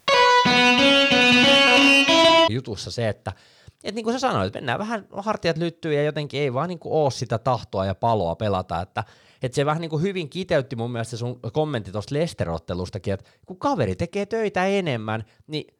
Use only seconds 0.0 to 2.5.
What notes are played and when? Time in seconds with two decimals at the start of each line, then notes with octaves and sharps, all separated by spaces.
0.09 C#5
0.14 B4
0.46 B3
0.79 C#4
1.12 B3
1.32 B3
1.44 C#4
1.67 B3
1.77 C#4
2.09 E4
2.25 E4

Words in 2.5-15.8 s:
jutussa se, että et niin kuin sä sanoit, että mennään vähän hartiat lyttyy ja jotenkin ei vaan niinku ole sitä tahtoa ja paloa pelata, että että se vähän niin hyvin kiteytti mun mielestä sun kommentti tuosta Lesterottelustakin, että kun kaveri tekee töitä enemmän, niin